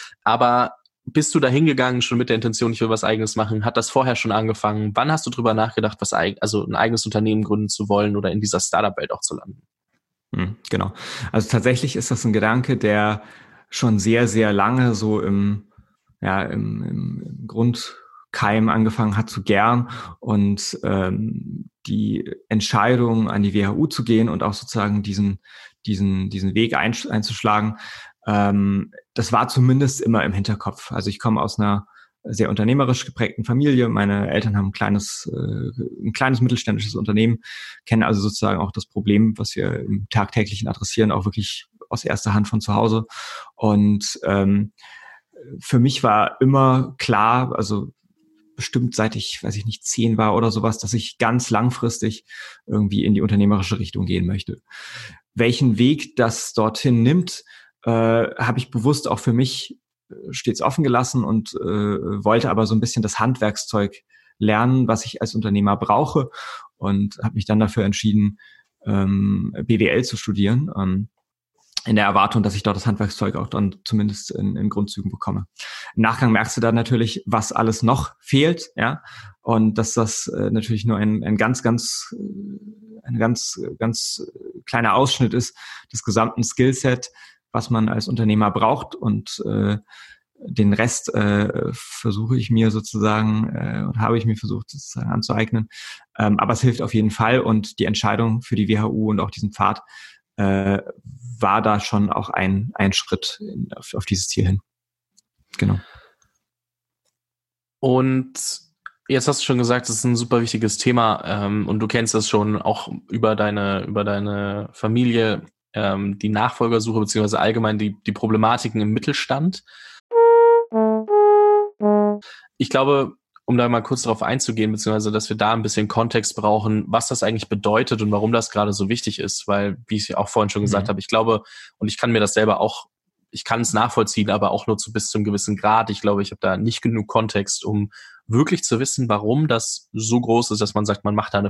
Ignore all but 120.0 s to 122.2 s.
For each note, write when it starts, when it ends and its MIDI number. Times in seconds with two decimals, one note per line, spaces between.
120.14 120.60 70
120.74 121.01 57
121.09 121.65 68
121.81 122.15 56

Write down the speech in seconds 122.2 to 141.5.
Ich glaube, um da mal kurz darauf einzugehen, beziehungsweise dass wir da ein bisschen Kontext brauchen, was das eigentlich bedeutet und warum das gerade so wichtig ist, weil, wie ich auch vorhin schon gesagt mhm. habe, ich glaube, und ich kann mir das selber auch ich kann es nachvollziehen, aber auch nur zu bis zum gewissen Grad. Ich glaube, ich habe da nicht genug Kontext, um wirklich zu wissen, warum das so groß ist, dass man sagt, man macht da eine